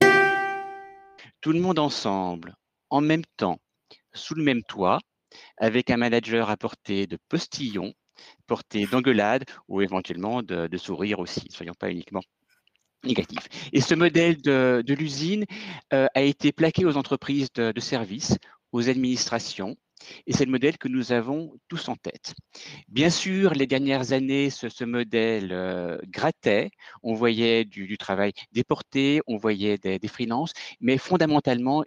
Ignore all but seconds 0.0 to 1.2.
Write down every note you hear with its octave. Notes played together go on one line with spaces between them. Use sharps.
G4